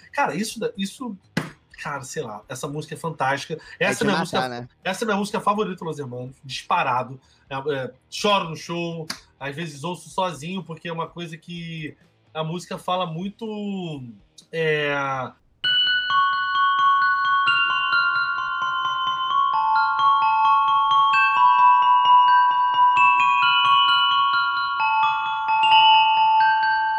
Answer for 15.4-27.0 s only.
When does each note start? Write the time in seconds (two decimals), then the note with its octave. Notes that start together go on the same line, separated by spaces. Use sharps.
15.64 F#6 F#7
15.87 F#6
16.10 C#6
16.33 F#6
16.55 C#6
16.79 C#6
17.02 F#6
17.25 C#6
17.47 F6 F7
17.70 C6
17.93 F6
18.16 F6
18.38 C6
18.62 C6
18.85 C6
19.07 C6
19.30 C#6
19.53 A5
19.76 F6
19.99 C#6
20.22 A5
20.45 C#6
20.68 C#6
20.91 C#6
21.13 G6 E7
21.37 B5
21.59 B5
21.82 B5
22.05 B5
22.28 G6
22.51 B5
22.74 B5
22.96 C#6 E7
23.20 C#6 D#7
23.42 F6 F#7
23.65 C#6 F#7
23.88 F6 F#7
24.11 C#6
24.33 F6
24.57 F6
24.80 A5
25.03 D6
25.26 D6
25.48 A5
25.63 F7
25.72 A5 F#7
25.94 A5
26.17 A5
26.40 G6
26.63 G6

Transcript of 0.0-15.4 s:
Cara, isso, isso cara, sei lá, essa música é fantástica. Essa é minha matar, música né? essa é minha música favorita, Los Hermanos, disparado. É, é, choro no show, às vezes ouço sozinho, porque é uma coisa que a música fala muito. é,